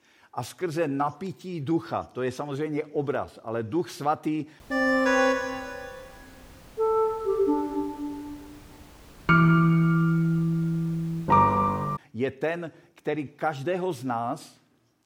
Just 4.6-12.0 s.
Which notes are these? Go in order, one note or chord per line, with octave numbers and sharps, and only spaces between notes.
C4 D5
B4 C#5
A4
G4
D4
E3 D6 F6 C#7
G1 A#5 D6